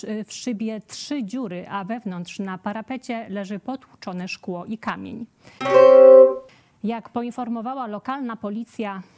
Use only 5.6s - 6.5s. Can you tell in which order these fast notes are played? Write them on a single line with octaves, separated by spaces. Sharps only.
C4 C#4 G4 C5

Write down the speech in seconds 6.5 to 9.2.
Jak poinformowała lokalna policja,